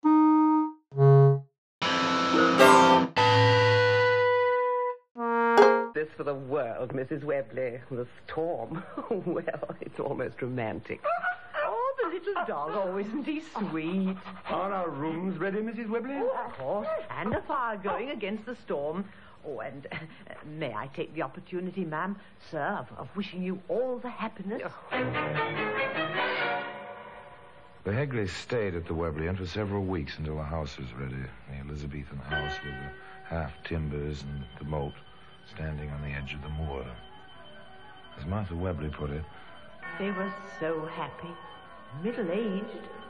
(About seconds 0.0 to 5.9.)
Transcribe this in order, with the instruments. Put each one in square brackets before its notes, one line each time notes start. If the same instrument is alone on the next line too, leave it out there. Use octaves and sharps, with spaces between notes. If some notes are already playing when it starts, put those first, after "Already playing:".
[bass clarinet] D#4
C#3
[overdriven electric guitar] F2 E3
[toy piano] E4 A#4 C5
[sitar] G2 G4 C5 [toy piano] B4 E5
[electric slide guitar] B4 A5
[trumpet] A#3
[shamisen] G#4 C5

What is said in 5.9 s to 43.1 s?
this for the world, Mrs. Webley. The storm. well, it's almost romantic. Oh, the little dog. Oh, isn't he sweet? Are our rooms ready, Mrs. Webley? Of course. And a fire going against the storm. Oh, and uh, may I take the opportunity, ma'am, sir, of, of wishing you all the happiness? The Higleys stayed at the Webley Inn for several weeks until the house was ready. The Elizabethan house with the half timbers and the moat standing on the edge of the moor. As Martha Webley put it, They were so happy. Middle aged,